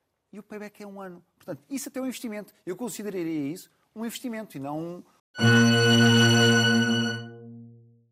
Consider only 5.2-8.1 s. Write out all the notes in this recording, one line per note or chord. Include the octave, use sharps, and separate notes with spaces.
A#2 F#6